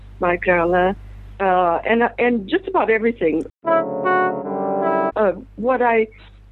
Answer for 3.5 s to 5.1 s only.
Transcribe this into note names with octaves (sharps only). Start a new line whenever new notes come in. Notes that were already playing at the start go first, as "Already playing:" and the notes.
D2 C#3 F#3 E4
F#4
F#2 D3 G3
E4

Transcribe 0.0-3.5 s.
my Alain, uh, and and just about everything.